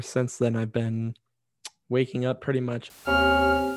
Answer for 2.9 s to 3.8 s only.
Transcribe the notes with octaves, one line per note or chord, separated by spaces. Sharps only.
D#2 C3 C#4 F6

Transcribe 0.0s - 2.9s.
since then I've been waking up pretty much